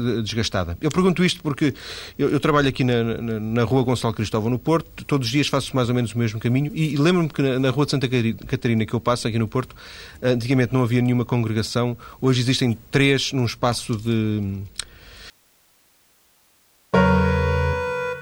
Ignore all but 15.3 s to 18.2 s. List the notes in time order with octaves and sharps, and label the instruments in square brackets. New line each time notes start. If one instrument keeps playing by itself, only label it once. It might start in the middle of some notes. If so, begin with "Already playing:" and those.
[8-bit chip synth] E2 C#3 [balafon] F#3 [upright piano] A#4 C#5 [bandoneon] B4